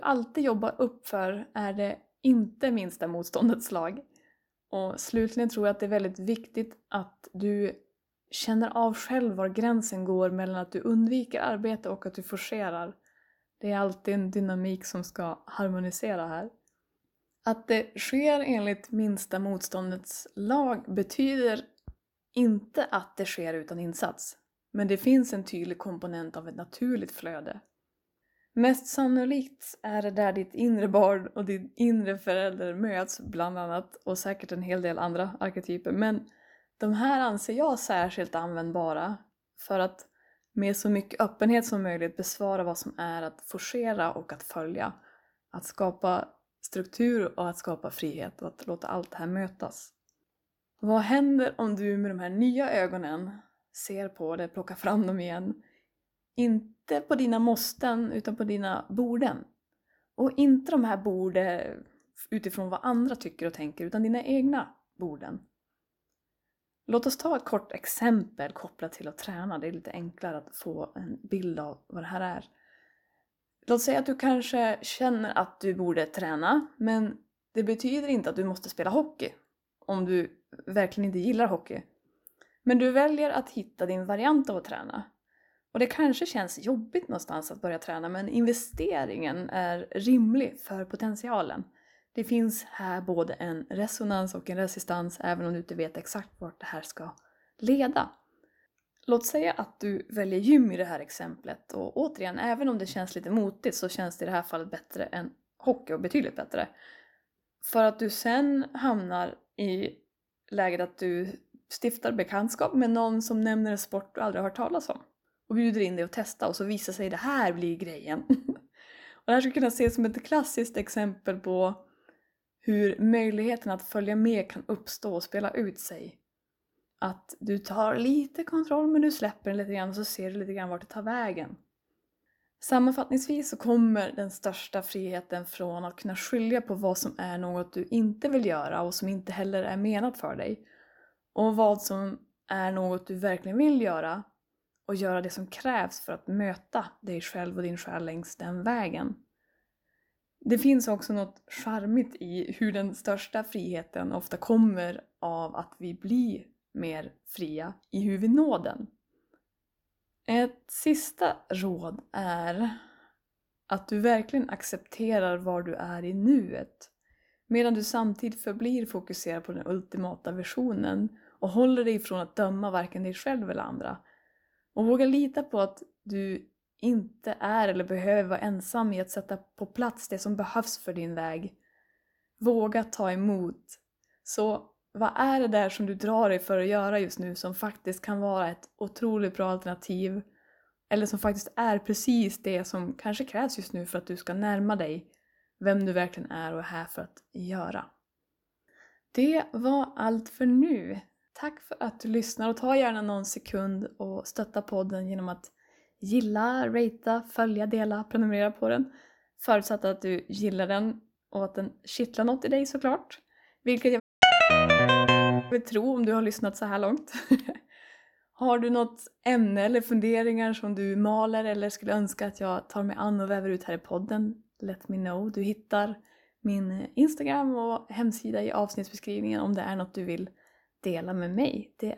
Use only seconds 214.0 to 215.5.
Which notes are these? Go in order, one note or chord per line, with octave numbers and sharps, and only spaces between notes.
F#5
F5
E5
E2 D#5
D5
B2
C5
B2 C5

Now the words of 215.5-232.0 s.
vill tro om du har lyssnat så här långt. har du något ämne eller funderingar som du maler eller skulle önska att jag tar mig an och väver ut här i podden? Let me know. Du hittar min Instagram och hemsida i avsnittsbeskrivningen om det är något du vill dela med mig. Det